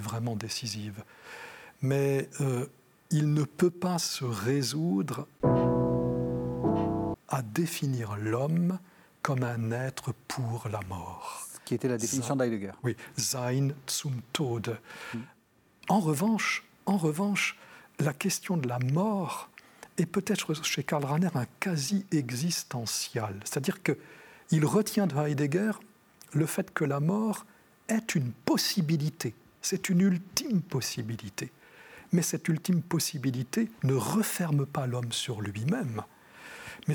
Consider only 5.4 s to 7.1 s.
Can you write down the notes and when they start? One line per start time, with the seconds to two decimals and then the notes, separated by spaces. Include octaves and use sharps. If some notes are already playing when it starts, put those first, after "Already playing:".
5.43 C2 B2 F#3 B3 E4
6.64 G2 E3 A3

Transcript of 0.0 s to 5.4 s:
vraiment décisive. Mais euh, il ne peut pas se résoudre